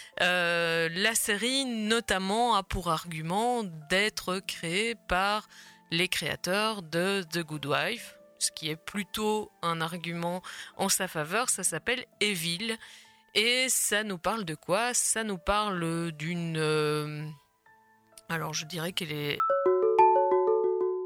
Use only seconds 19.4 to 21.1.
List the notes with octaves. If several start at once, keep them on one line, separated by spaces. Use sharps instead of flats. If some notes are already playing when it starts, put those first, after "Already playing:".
Already playing: E6
C#5
F#4
A4
F#4 A5
C#5
F#4
A4
F#4
F#4